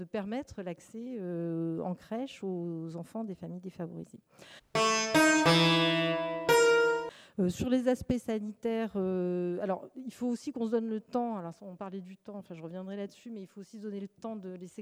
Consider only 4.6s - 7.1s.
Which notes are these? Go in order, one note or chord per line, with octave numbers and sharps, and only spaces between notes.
A3
D#4
E3
A#4